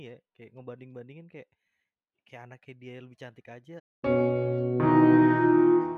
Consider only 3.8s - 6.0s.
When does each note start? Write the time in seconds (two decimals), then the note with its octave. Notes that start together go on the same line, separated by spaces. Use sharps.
4.04 B2 C#4
4.80 D#3 E3 D#4
5.38 F4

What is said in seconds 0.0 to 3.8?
ya kayak ngebanding-bandingin kayak kayak anaknya dia lebih cantik aja